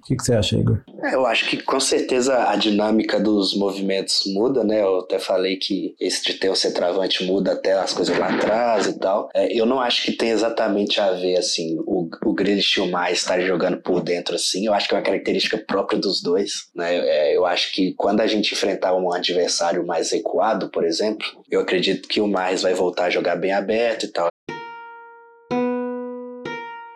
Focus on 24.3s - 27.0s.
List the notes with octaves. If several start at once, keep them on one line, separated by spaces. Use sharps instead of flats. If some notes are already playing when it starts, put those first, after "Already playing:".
A#4
B3
A#4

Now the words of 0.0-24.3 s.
O que, que você acha, Igor? É, eu acho que com certeza a dinâmica dos movimentos muda, né? Eu até falei que esse de ter o centroavante muda até as coisas lá atrás e tal. É, eu não acho que tem exatamente a ver, assim, o, o Grealish e o Mais estarem jogando por dentro, assim. Eu acho que é uma característica própria dos dois, né? É, eu acho que quando a gente enfrentar um adversário mais recuado, por exemplo, eu acredito que o Mais vai voltar a jogar bem aberto e tal.